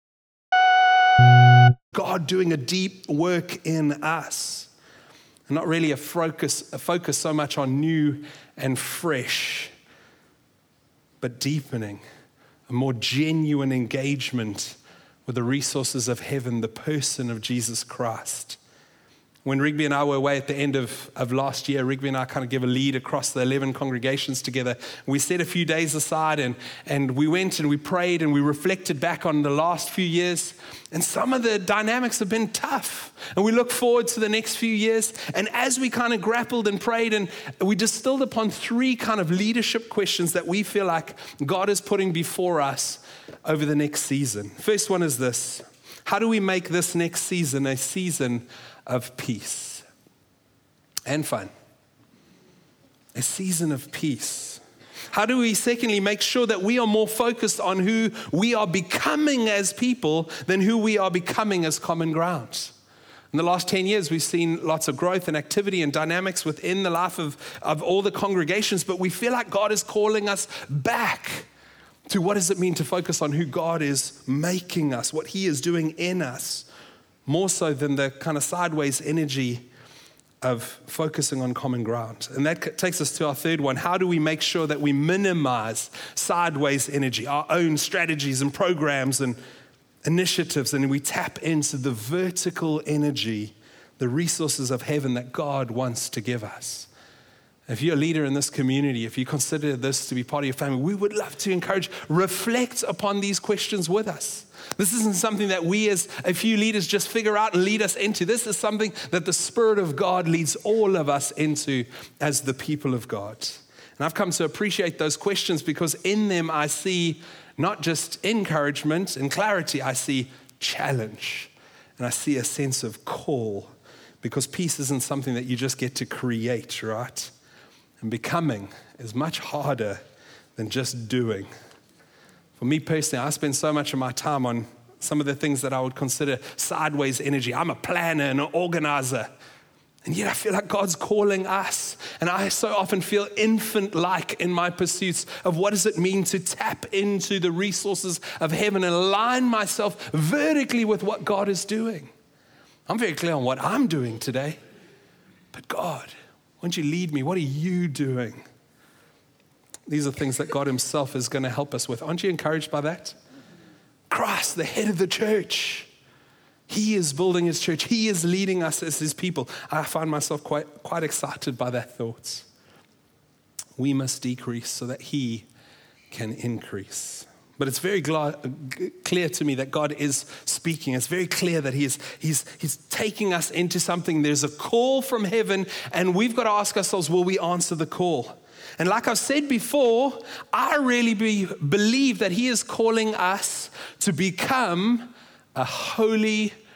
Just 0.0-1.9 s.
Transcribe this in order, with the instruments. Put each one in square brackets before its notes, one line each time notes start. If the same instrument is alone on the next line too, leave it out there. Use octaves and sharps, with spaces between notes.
[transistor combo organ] F#5
[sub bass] B2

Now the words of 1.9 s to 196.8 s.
God doing a deep work in us. And not really a focus, a focus so much on new and fresh, but deepening, a more genuine engagement with the resources of heaven, the person of Jesus Christ. When Rigby and I were away at the end of, of last year, Rigby and I kind of gave a lead across the 11 congregations together. We set a few days aside and, and we went and we prayed and we reflected back on the last few years. And some of the dynamics have been tough. And we look forward to the next few years. And as we kind of grappled and prayed, and we distilled upon three kind of leadership questions that we feel like God is putting before us over the next season. First one is this How do we make this next season a season of peace and fun. A season of peace. How do we, secondly, make sure that we are more focused on who we are becoming as people than who we are becoming as common ground? In the last 10 years, we've seen lots of growth and activity and dynamics within the life of, of all the congregations, but we feel like God is calling us back to what does it mean to focus on who God is making us, what He is doing in us more so than the kind of sideways energy of focusing on common ground. And that takes us to our third one. How do we make sure that we minimize sideways energy, our own strategies and programs and initiatives, and we tap into the vertical energy, the resources of heaven that God wants to give us? If you're a leader in this community, if you consider this to be part of your family, we would love to encourage, reflect upon these questions with us. This isn't something that we, as a few leaders, just figure out and lead us into. This is something that the Spirit of God leads all of us into as the people of God. And I've come to appreciate those questions because in them I see not just encouragement and clarity, I see challenge and I see a sense of call because peace isn't something that you just get to create, right? And becoming is much harder than just doing. For me personally, I spend so much of my time on some of the things that I would consider sideways energy. I'm a planner and an organizer. And yet I feel like God's calling us. And I so often feel infant like in my pursuits of what does it mean to tap into the resources of heaven and align myself vertically with what God is doing. I'm very clear on what I'm doing today. But God, won't you lead me? What are you doing? These are things that God Himself is going to help us with. Aren't you encouraged by that? Christ, the head of the church. He is building his church. He is leading us as his people. I find myself quite, quite excited by that thought. We must decrease so that he can increase. But it's very clear to me that God is speaking. It's very clear that he is, he's, he's taking us into something. There's a call from heaven, and we've got to ask ourselves will we answer the call? And like I've said before, I really be, believe that He is calling us to become a holy